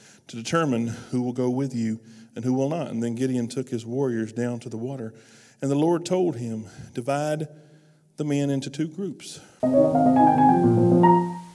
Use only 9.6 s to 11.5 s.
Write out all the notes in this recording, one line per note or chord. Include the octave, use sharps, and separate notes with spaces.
C3 D#5
C#5
D#3
D#5
C3 F5
C3 D#5
G#5
D#3
G5
C3 G#5
F3 G5
A#2
F3
F3
A#5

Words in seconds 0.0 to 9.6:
to determine who will go with you and who will not. And then Gideon took his warriors down to the water. And the Lord told him, Divide the men into two groups.